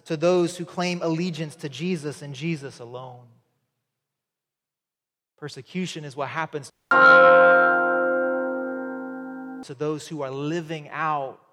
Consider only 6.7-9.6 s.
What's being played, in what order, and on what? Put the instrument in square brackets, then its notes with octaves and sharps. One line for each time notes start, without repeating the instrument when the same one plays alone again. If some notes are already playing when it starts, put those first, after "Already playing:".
[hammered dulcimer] D#3 F3 C4 [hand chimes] F6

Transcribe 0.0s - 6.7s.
to those who claim allegiance to Jesus and Jesus alone. Persecution is what happens